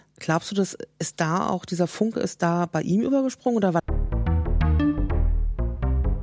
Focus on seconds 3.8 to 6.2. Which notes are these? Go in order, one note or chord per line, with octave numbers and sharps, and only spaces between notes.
D1
A1
E2
D#1
D#2
D4
F#1
D#1
A#1
C2
F#1